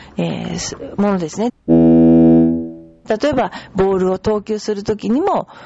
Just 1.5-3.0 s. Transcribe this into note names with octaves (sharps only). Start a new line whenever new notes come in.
E2